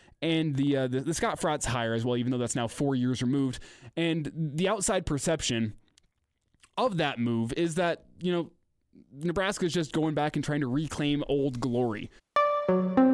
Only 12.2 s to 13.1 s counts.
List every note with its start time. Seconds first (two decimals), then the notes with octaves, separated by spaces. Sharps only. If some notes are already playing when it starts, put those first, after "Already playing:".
12.36 D5
12.69 F#3
12.97 C4